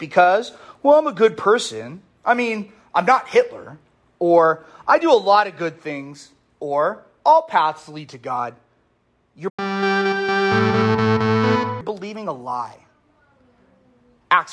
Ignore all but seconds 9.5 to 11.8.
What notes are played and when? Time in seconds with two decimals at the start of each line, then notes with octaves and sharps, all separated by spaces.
9.59 G3
9.83 G4
10.05 G4
10.28 G3
10.51 A2
10.74 A2
10.98 A2
11.20 A2
11.43 B3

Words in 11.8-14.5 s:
believing a lie. Acts